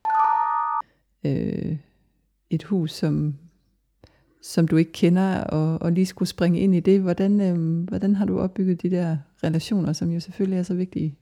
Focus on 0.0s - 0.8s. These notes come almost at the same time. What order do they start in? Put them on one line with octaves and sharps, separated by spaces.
A5 F#6 D#6 D6 A#5